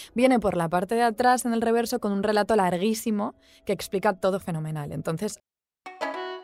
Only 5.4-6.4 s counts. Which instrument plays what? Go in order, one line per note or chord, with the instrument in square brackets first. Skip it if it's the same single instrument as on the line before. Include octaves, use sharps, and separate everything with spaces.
[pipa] F#4
C#4 E4 D#5
[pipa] E4 [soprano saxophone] F#4